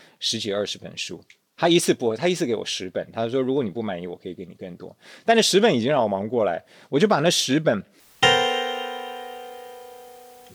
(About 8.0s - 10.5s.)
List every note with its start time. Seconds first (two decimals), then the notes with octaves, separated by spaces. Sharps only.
8.23 B3 A4 A#4 C5 G5 A#5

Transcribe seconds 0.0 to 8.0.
十几二十本书。他一次不，他一次给我十本。他说，如果你不满意，我可以给你更多。但那十本已经让我忙过来，我就把那十本，